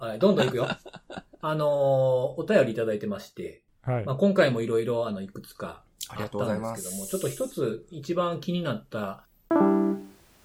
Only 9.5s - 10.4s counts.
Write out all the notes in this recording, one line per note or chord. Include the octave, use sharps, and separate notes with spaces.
G3 D4 E4